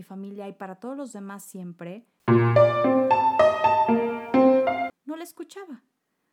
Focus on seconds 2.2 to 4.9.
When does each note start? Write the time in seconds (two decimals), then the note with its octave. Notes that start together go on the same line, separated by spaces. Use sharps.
2.28 A#2
2.56 D5
2.84 C4
3.11 A5
3.39 D#5
3.64 A5
3.88 A#3
4.34 C4
4.67 F5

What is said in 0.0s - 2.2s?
familia y para todos los demás siempre,